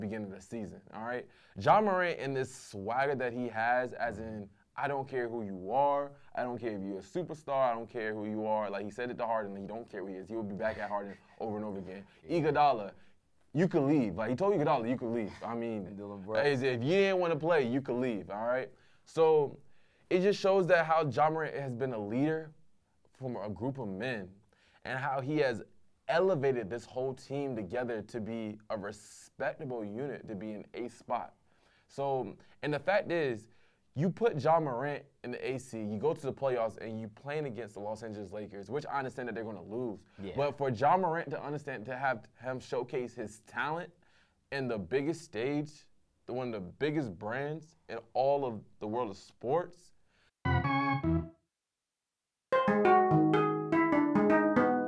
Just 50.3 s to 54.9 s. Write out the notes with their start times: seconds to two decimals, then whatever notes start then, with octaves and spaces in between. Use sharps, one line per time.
50.45 F2 C3 F#5 B5
50.64 C#3 G#5 C#6
51.04 E2 E4
52.52 C5
52.68 G#3
52.85 F#4
53.11 D#3
53.34 G#4
53.72 E4
53.92 D4
54.15 G#3
54.30 D#4
54.56 B3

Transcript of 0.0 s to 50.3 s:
beginning of the season. All right, John Morant and this swagger that he has, as mm-hmm. in I don't care who you are, I don't care if you're a superstar, I don't care who you are. Like he said it to Harden, he don't care who he is. He will be back at Harden over and over again. Iguodala, you can leave. Like he told Iguodala, you can leave. I mean, Dillon Brooks. as if you didn't want to play, you could leave. All right, so it just shows that how John Morant has been a leader from a group of men and how he has elevated this whole team together to be a respectable unit to be in a spot. So, and the fact is, you put John Morant in the AC, you go to the playoffs, and you playing against the Los Angeles Lakers, which I understand that they're going to lose. Yeah. But for John Morant to understand, to have him showcase his talent in the biggest stage, one of the biggest brands in all of the world of sports,